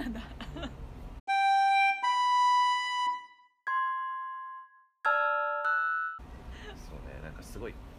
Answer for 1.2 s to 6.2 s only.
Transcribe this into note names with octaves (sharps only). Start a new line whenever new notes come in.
G5
B5
C6 G#6
D5 A5 E6 F6 G#6
E6 F#6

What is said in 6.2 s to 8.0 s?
そうねなんかすごい